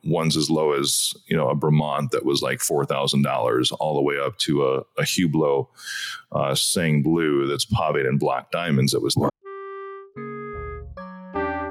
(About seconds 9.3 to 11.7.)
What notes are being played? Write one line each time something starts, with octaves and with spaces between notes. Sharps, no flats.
G4
C#3 A#3 G#4
G#1 D2 A#2
F#3 C#5 D6 G#6
E2 C#4 D4 G4